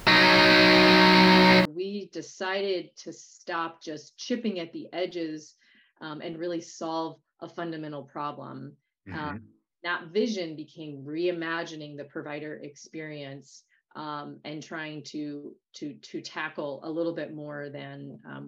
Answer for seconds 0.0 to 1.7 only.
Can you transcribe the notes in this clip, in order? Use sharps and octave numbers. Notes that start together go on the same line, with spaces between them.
F#3 D#4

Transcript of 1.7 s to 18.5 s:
we decided to stop just chipping at the edges um, and really solve a fundamental problem. Mm-hmm. Um, that vision became reimagining the provider experience um, and trying to to to tackle a little bit more than um,